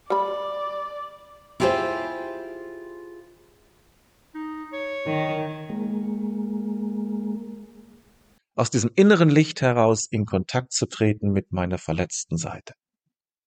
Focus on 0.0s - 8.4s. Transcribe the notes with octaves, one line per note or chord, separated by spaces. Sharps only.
G3 D5 B5
E4 F4 G4 G#4 C5
D#4
C#5
D#3
G#3 A#3